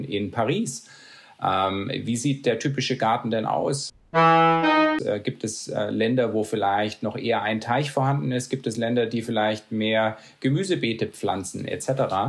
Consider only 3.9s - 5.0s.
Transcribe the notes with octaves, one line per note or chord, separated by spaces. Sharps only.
E3
D#4